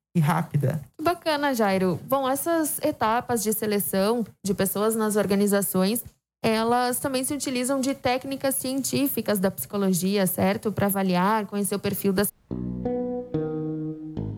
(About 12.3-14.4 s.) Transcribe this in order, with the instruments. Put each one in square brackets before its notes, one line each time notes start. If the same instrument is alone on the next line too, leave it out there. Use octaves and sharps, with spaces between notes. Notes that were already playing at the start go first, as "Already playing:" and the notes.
[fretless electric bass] B1
B3
D#3
G#1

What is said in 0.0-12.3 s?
e rápida. Bacana, Jairo. Bom, essas etapas de seleção de pessoas nas organizações elas também se utilizam de técnicas científicas da psicologia, certo? Para avaliar, conhecer o perfil das